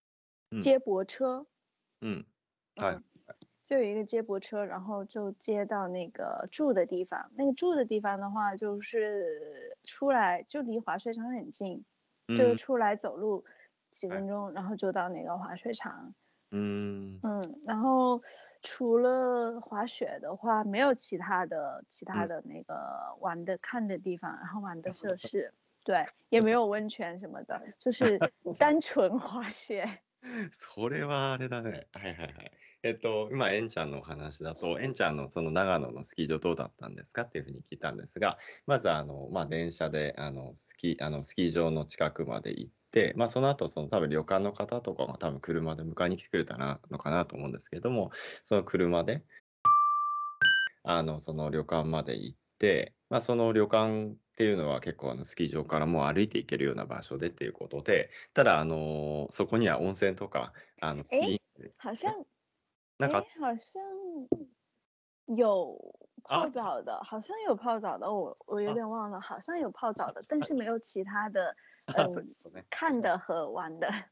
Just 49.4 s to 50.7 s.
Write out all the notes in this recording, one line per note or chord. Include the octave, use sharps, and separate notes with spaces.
D6
G6 F#7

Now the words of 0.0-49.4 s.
接驳车。嗯，嗯，就有一个接驳车，然后就接到那个住的地方。那个住的地方的话，就是出来就离滑雪场很近，就是出来走路几分钟，然后就到那个滑雪场。嗯嗯，然后除了滑雪的话，没有其他的其他的那个玩的看的地方，然后玩的设施，对，也没有温泉什么的，就是单纯滑雪。それはあれだね。はいはいはい。えっと、今、エンちゃんのお話だと、エンちゃんのその長野のスキー場どうだったんですかっていうふうに聞いたんですが、まず、あの、まあ、電車で、あの、スキー、あの、スキー場の近くまで行って、まあ、その後、その多分旅館の方とかが多分車で迎えに来てくれたのかなと思うんですけども、その車で、